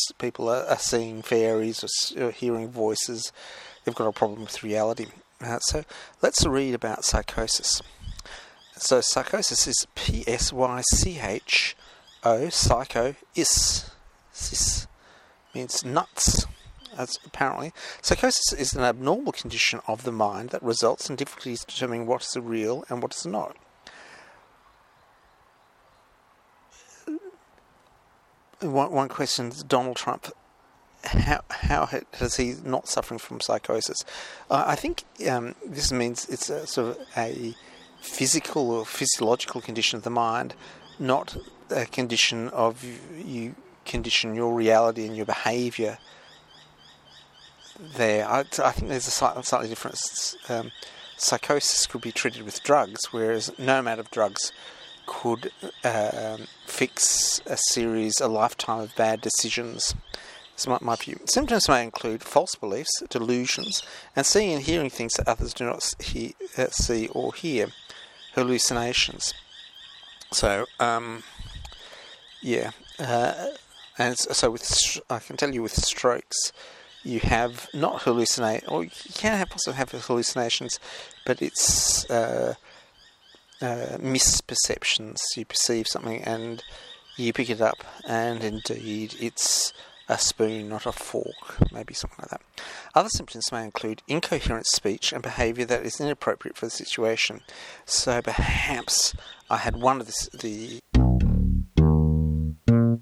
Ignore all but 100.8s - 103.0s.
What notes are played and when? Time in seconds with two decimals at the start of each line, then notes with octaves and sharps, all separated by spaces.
100.95 B1
101.20 D1
101.77 D#2
102.68 A#2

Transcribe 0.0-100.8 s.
People are, are seeing fairies or, or, hearing voices. They've got a problem with reality. Uh, so let's read about psychosis. So psychosis is P S Y C H O psycho is cis means nuts. As apparently, psychosis is an abnormal condition of the mind that results in difficulties determining what is real and what is not. One, one question Donald Trump. How how is he not suffering from psychosis? Uh, I think um, this means it's a, sort of a physical or physiological condition of the mind, not a condition of you condition your reality and your behaviour there. I, I think there's a slightly, slightly different. Um, psychosis could be treated with drugs, whereas no amount of drugs could uh, fix a series, a lifetime of bad decisions. This my, my view. Symptoms may include false beliefs, delusions, and seeing and hearing things that others do not see, uh, see or hear, hallucinations. So, um, yeah, uh, and so with I can tell you with strokes, you have not hallucinate, or you can have also have hallucinations, but it's uh, uh, misperceptions. You perceive something and you pick it up, and indeed it's a spoon, not a fork, maybe something like that. Other symptoms may include incoherent speech and behaviour that is inappropriate for the situation. So perhaps I had one of the,